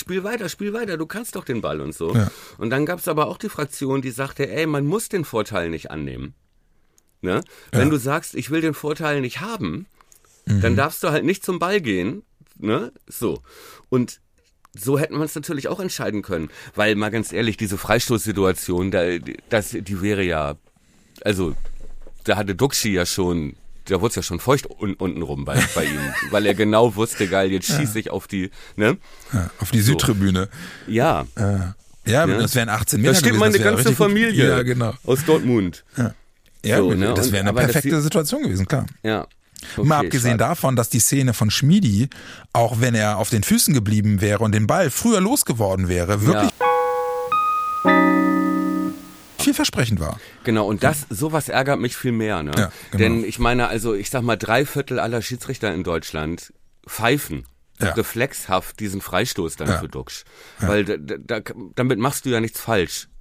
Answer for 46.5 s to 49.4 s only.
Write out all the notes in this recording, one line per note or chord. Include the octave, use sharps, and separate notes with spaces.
B4 G#5 C#6
D#6
F#3 C#4 D#4 D#6 A6 B6